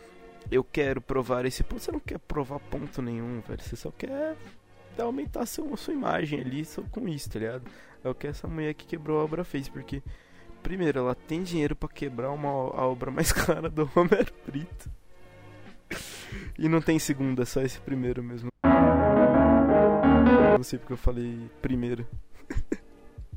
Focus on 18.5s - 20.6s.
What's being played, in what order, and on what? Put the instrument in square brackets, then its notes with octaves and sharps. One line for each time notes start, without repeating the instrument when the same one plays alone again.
[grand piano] E2 C#4 E4
B3 D#4
C#3 C#4
G#3
B3 D#4
D#2 C#4 E4
D#3 G#3
D#2 C#4
B3
D#3 G#3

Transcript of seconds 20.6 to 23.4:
Não sei porque eu falei primeiro.